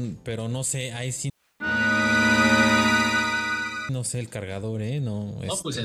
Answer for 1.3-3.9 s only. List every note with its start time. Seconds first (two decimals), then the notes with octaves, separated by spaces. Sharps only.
1.61 D#2 A2 B3 D#4 D#6 F#6 B6 D7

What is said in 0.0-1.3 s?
pero no sé, ahí sí